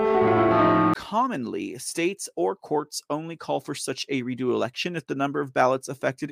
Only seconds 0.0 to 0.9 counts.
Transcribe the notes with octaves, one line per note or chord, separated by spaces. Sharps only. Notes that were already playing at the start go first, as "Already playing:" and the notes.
Already playing: A3 G4
F#4
A2
F4
E4
F3
D#4